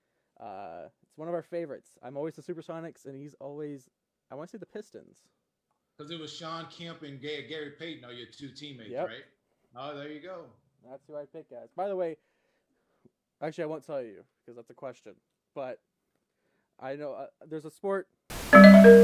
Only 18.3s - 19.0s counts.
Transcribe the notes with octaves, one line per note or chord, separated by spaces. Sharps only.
G3 C4 D5
D#5
E5
A#4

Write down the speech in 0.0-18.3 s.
Uh, it's one of our favorites. I'm always the Supersonics, and he's always I want to say the Pistons. Because it was Shawn Kemp and Gary, Gary Payton are your two teammates, Yep. right? Oh, there you go. That's who I pick as. By the way, actually, I won't tell you because that's a question. But I know uh, there's a sport